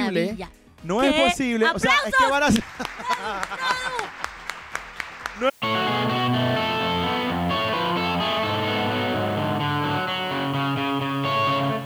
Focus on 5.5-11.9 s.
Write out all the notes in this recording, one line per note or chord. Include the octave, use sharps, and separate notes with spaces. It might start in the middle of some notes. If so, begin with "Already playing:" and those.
A3 C#5
F#4
B2 G#4
B2 F#4
A3
F2 A4
F2
B3
F2
A3 C#5
F3 B4
F2 A4
A3 G#4
G#2 A4
B3
F#3
G#2
D3
D3
F#3
F#3
C#3
C#3
C#3
C#3
A3 C#5
C#3